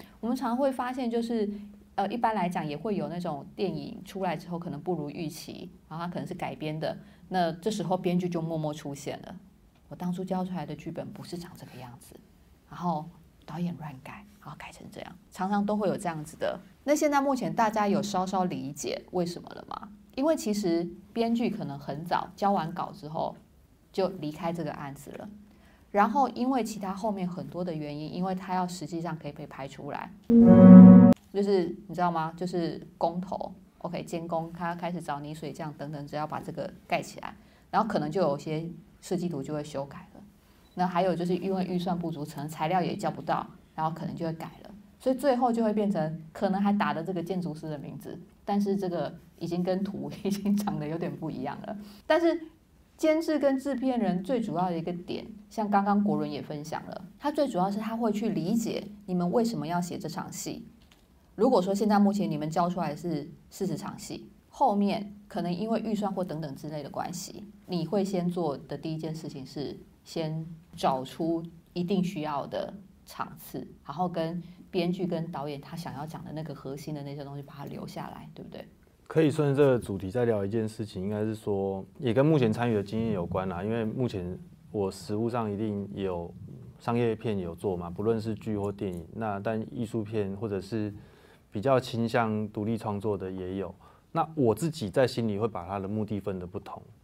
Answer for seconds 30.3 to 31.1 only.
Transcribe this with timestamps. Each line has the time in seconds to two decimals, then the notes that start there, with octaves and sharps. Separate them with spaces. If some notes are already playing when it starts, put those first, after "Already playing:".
Already playing: A#3
30.42 A2 F#3 B3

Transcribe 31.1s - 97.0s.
就是你知道吗？就是工头，OK，监工他开始找泥水匠等等，只要把这个盖起来，然后可能就有些设计图就会修改了。那还有就是因为预算不足，可能材料也叫不到，然后可能就会改了。所以最后就会变成可能还打了这个建筑师的名字，但是这个已经跟图 已经长得有点不一样了。但是监制跟制片人最主要的一个点，像刚刚国伦也分享了，他最主要是他会去理解你们为什么要写这场戏。如果说现在目前你们交出来是四十场戏，后面可能因为预算或等等之类的关系，你会先做的第一件事情是先找出一定需要的场次，然后跟编剧跟导演他想要讲的那个核心的那些东西把它留下来，对不对？可以顺着这个主题再聊一件事情，应该是说也跟目前参与的经验有关啦。因为目前我实物上一定有商业片有做嘛，不论是剧或电影，那但艺术片或者是。比较倾向独立创作的也有，那我自己在心里会把它的目的分的不同，